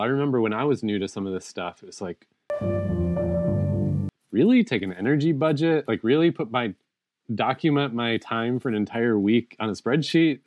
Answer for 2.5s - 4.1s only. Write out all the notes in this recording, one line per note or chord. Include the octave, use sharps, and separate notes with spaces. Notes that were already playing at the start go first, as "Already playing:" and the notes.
Already playing: D5
G2 F3
F2 F3
F2 F3 D5
G2 D3 F3
G2 D3 F3